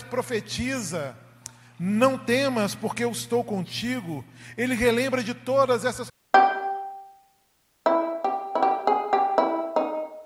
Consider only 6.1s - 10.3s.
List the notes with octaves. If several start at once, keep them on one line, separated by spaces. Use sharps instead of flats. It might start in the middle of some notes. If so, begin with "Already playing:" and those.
G4
E4
G4
E4
G4
G#4
G4
E4
D#4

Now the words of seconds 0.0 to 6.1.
profetiza, não temas, porque eu estou contigo. Ele relembra de todas essas